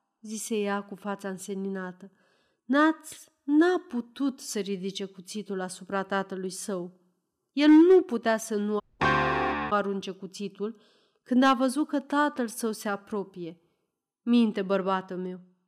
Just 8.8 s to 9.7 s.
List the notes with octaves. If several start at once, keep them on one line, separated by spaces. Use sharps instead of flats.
D2 C4 F4 G4 C6 C#6 G6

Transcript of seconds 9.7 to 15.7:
arunce cuțitul când a văzut că tatăl său se apropie. Minte, bărbatul meu,